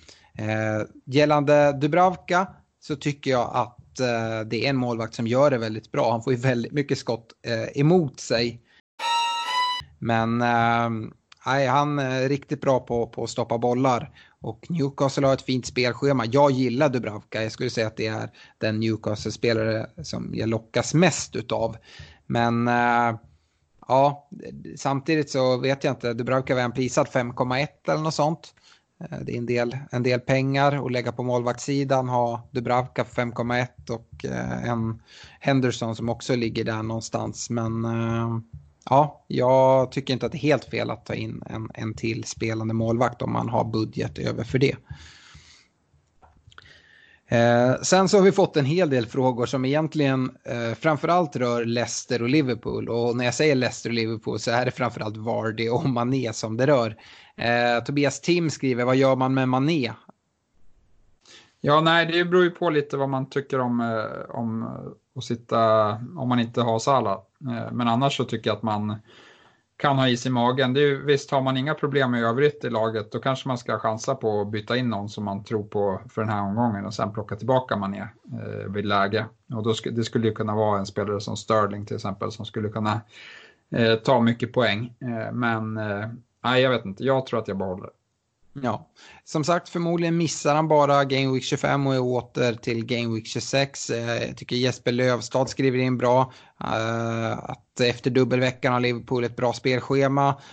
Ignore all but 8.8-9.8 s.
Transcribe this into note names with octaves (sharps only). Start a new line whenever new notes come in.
A#5 E6
B5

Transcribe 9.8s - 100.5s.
Men nej, han är riktigt bra på, på att stoppa bollar. Och Newcastle har ett fint spelschema. Jag gillar Dubravka. Jag skulle säga att det är den Newcastle-spelare som jag lockas mest utav. Men äh, ja, samtidigt så vet jag inte. Dubravka var en prisad 5,1 eller något sånt. Eh, det är en del, en del pengar att lägga på målvaktssidan. Ha Dubravka för 5,1 och äh, en Henderson som också ligger där någonstans. Men äh, Ja, jag tycker inte att det är helt fel att ta in en, en till spelande målvakt om man har budget över för det. Eh, sen så har vi fått en hel del frågor som egentligen eh, framförallt rör Leicester och Liverpool. Och när jag säger Leicester och Liverpool så är det framförallt Vardy och Mané som det rör. Eh, Tobias Tim skriver, vad gör man med Mané? Ja, nej, det beror ju på lite vad man tycker om, eh, om att sitta, om man inte har Salah. Eh, men annars så tycker jag att man kan ha is i magen. Det är, visst, har man inga problem i övrigt i laget då kanske man ska chansa på att byta in någon som man tror på för den här omgången och sen plocka tillbaka Mané eh, vid läge. Och då sk det skulle ju kunna vara en spelare som Sterling till exempel som skulle kunna eh, ta mycket poäng. Eh, men eh, nej, jag vet inte. Jag tror att jag behåller. Ja, som sagt förmodligen missar han bara Game Week 25 och är åter till Game Week 26. Eh, jag tycker Jesper Lövstad skriver in bra eh, att efter dubbelveckan har Liverpool ett bra spelschema.